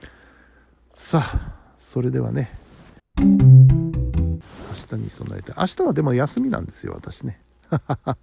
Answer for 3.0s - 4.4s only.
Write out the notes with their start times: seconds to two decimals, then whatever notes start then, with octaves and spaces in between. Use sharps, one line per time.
3.17 G3 C#4
3.39 C3
3.69 E3
3.93 B1
4.14 E2 C4